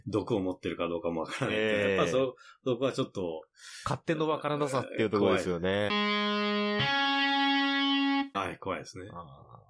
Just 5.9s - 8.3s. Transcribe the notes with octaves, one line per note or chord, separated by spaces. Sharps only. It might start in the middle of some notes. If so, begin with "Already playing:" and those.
Already playing: G#3
C#4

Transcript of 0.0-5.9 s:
毒を持ってるかどうかもわからない。ええやっぱそう、そこはちょっと、勝手のわからなさっていうところですよね。